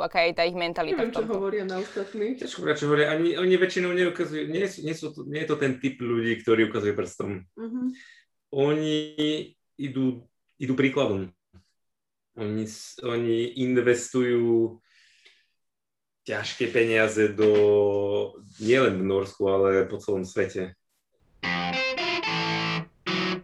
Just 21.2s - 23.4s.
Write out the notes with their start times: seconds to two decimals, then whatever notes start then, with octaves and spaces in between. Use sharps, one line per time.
21.44 F2
21.73 C4 C5
21.98 E4 F4
22.24 E3 A4
23.07 E3 F#3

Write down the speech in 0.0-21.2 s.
Aká je tá ich mentalita Neviem, v tomto? čo hovoria na ostatných. Ťažko čo hovoria, ani, oni väčšinou neukazujú, nie, nie, sú, nie je to ten typ ľudí, ktorí ukazujú prstom. Uh-huh. Oni idú, idú príkladom. Oni, oni investujú ťažké peniaze do, nielen v Norsku, ale po celom svete